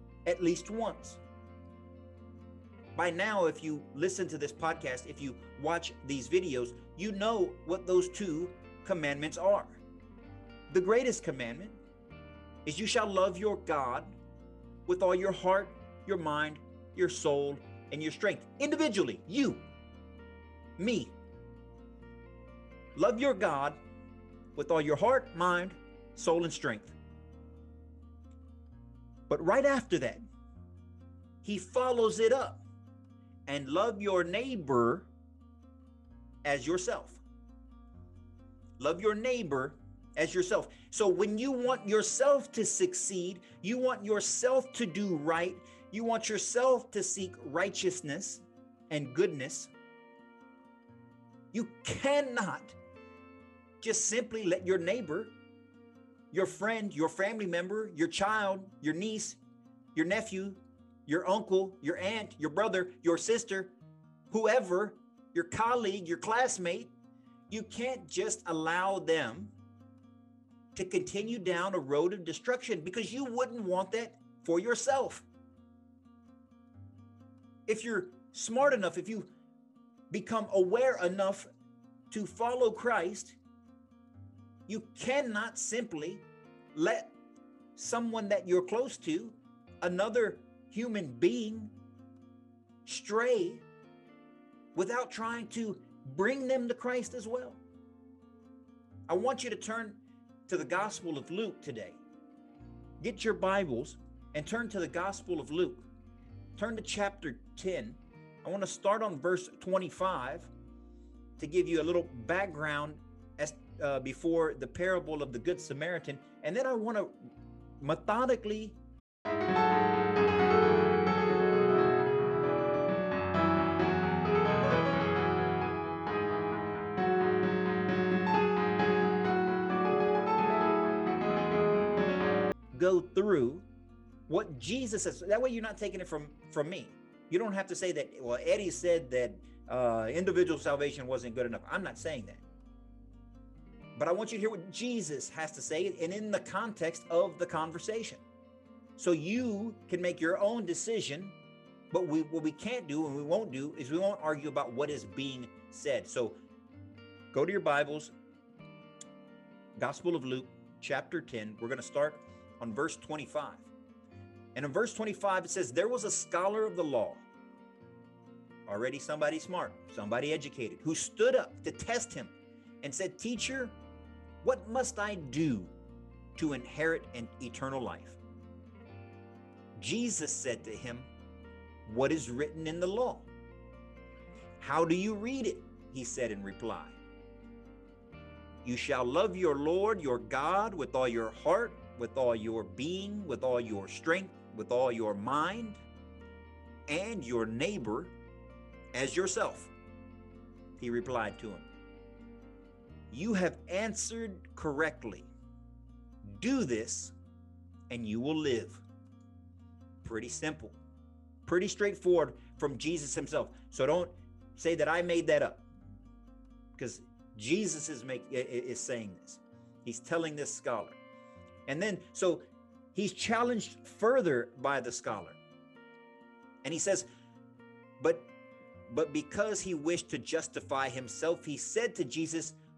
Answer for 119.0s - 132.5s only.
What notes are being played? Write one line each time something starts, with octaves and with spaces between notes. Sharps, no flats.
G#2 E4 E5
F#4 F#5
F#3
A4 A5
G#2
G#2
F#2 G#4 G#5
G#4 G#5
F#2 F#4 F#5
A3 A4
E3
E3
F#3 A4
G#4
F#3 F#4
G#3 G#4
B2 G#4
F#4
E4
B2 F#3 F#4
C#3
G#4
E2 F#4
E4
E3 D4
D4
E3
D4
F#3 D4
F#2
E3 F#3 E4
F#2
E2 F#3 F#4
E2
E2 G#4
A4
B2 G#3 G#4
C#5
E3 B3 B4
C#4 C#5
F#2
G#4 G#5
E3 F#4 F#5
E3
E3 G#4 G#5
E3
G#2 G#4 G#5
E3
G#2
G#2
F#3 F#4 F#5
G#2
F#3
G#2
F#3
F#3
A5
F#3 G#4 G#5
G#2
F#3 G#4 G#5
F#3
A2 F#4 F#5
A2
F#3 D4 D5
G#4 G#5
F#3
G#4 G#5
A2 G#4 G#5
A4 A5
F#3 G#4 G#5
E4 E5
A2 G#4 G#5
A2
E2 F#4 F#5
G#3 G#4
E2
G#3 G#4
E2 G#3 G#4
E2
F#3 D4
C#4
G#2 D4